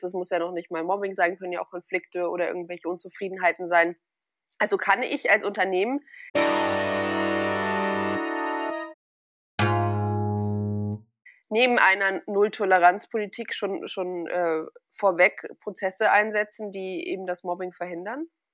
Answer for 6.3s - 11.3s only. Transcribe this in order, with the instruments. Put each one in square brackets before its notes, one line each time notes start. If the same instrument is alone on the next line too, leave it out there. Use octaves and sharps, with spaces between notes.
[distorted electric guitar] G2 [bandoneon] D4 F#4 A4 [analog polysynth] E4 D#5 A#5 [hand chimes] D5
[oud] G#2 F4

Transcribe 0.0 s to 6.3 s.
Es muss ja noch nicht mal Mobbing sein, können ja auch Konflikte oder irgendwelche Unzufriedenheiten sein. Also kann ich als Unternehmen